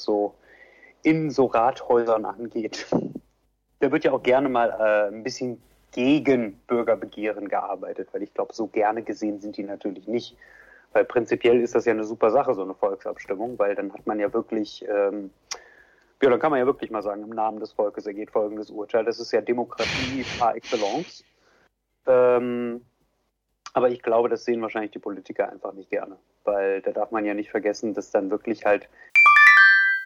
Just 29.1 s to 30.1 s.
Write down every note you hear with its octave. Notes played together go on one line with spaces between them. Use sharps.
D7
D6
A6
B6
G6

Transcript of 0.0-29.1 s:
so in so Rathäusern angeht. Da wird ja auch gerne mal äh, ein bisschen gegen Bürgerbegehren gearbeitet, weil ich glaube, so gerne gesehen sind die natürlich nicht. Weil prinzipiell ist das ja eine super Sache, so eine Volksabstimmung, weil dann hat man ja wirklich ähm, ja, dann kann man ja wirklich mal sagen, im Namen des Volkes ergeht folgendes Urteil. Das ist ja Demokratie par excellence. Ähm, aber ich glaube, das sehen wahrscheinlich die Politiker einfach nicht gerne. Weil da darf man ja nicht vergessen, dass dann wirklich halt